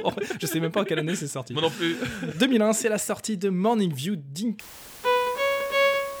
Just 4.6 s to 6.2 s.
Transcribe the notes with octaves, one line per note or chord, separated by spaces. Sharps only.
B4
C#5
C#5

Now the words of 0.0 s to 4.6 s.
Je sais même pas en quelle année c'est sorti. Moi non plus. 2001, c'est la sortie de Morning View